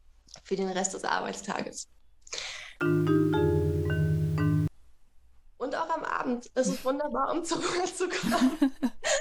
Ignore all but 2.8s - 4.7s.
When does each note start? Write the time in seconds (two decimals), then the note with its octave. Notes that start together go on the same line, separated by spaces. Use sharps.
2.81 G#2 D#3 D4 F4
3.07 D#4 G4
3.33 F2 D3 F4 G#4
3.86 G#2 D#3
4.38 G#2 D#3 D4